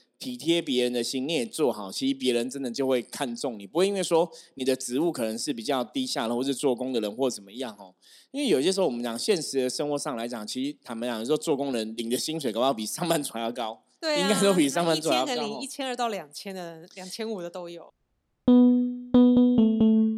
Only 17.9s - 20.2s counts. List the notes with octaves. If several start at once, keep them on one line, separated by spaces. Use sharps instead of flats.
B3
B3
B3
A3
A3